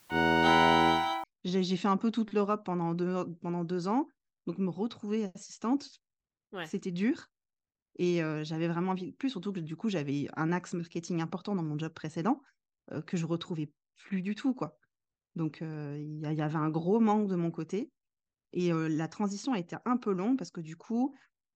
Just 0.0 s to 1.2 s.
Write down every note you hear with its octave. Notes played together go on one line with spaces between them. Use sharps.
E2 F#5 A#5
E4 G5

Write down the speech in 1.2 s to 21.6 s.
j'ai fait un peu toute l'Europe pendant deux, pendant deux ans. Donc, me retrouver assistante, c'était dur. Et euh, j'avais vraiment envie de plus, surtout que du coup, j'avais un axe marketing important dans mon job précédent que je retrouvais plus du tout, quoi. Donc, euh, il y, avait un gros manque de mon côté. Et euh, la transition a été un peu longue parce que du coup,